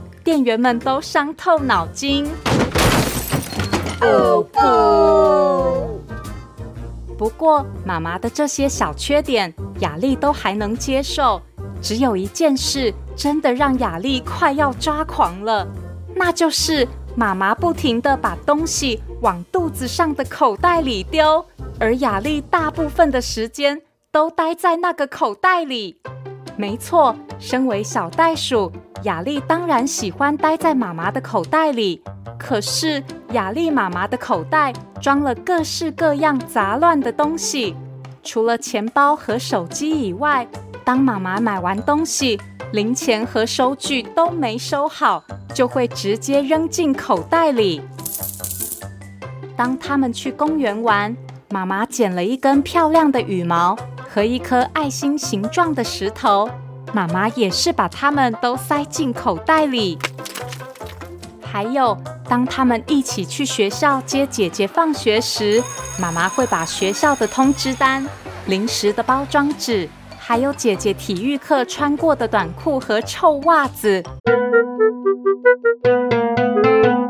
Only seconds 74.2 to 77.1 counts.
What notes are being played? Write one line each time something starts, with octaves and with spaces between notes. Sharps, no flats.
B3 A#4
A#4
A4
G4
G4
B4
A#4
B3 B4
A#3
B3
G#4
C4 A4
B3